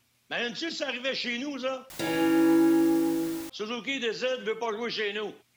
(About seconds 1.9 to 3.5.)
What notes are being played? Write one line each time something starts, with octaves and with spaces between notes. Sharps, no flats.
E3 C#4 D#4